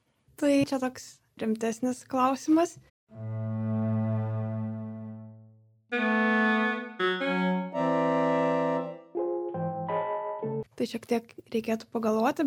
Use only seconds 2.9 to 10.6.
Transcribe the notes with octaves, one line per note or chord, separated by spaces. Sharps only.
A2 A3
A3 B3
F#3
F#3 C#4
E3 C4 D5 E5 A#5
F4 G#4 C5
G#2 E3 C5 G5
G#4 C#5 D#5 A5 B5
C#3 A3 A4